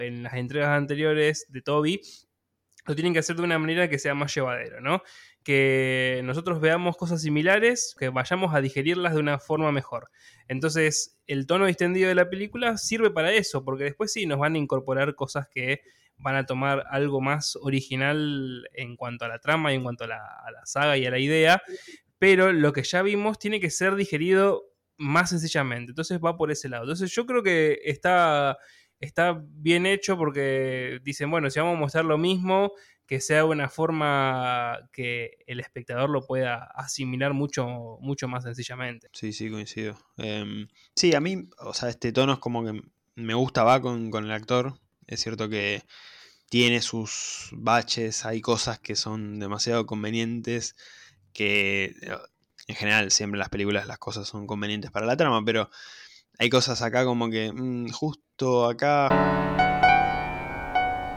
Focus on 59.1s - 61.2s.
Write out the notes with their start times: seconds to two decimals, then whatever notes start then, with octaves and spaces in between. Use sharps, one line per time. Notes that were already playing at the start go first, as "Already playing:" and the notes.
Already playing: F#2 D3 F#3 E5
59.59 F#5
59.83 F#5
59.88 G5
60.75 F#5